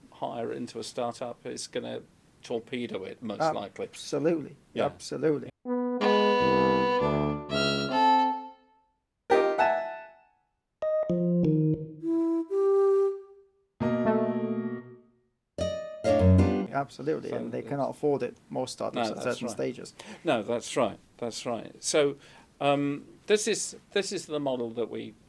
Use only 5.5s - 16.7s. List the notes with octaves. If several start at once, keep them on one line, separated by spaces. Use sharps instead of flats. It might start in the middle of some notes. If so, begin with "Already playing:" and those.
B3
G#3 B3
C2
D2 D4
C#2 E5 F6
C4 A4
D#4 F4 G4 A#4
E5 F#5 G#5 A5
D#5
F3
D#3
E4
G4
B2 A#3 D#5
A3
D5 D#5
A2 D4 G#4 C#5 D#5 F5
F#2
G3 B3 D4 F4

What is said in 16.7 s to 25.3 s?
Yeah. absolutely, So and they cannot afford it. Most startups No, at certain right. stages. No, that's right. That's right. So um, this is this is the model that we